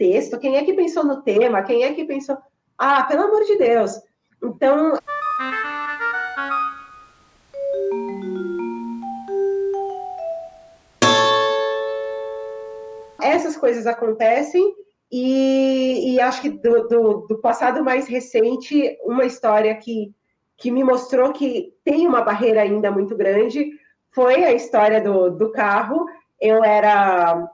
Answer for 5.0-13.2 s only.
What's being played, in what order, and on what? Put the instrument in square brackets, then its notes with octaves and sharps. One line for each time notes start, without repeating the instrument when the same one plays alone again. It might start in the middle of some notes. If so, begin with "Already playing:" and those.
[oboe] D5
D#6
C4
A4
D4
D4
A#4
F#5
C#4
D#6
[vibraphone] C#5
G4
A#3
G3
F#4
F4
A#3
G5
G4
G5
F#5
E5
[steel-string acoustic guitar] A4 C#5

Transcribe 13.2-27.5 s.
essas coisas acontecem, e, e acho que do, do, do passado mais recente, uma história que, que me mostrou que tem uma barreira ainda muito grande foi a história do, do carro. Eu era,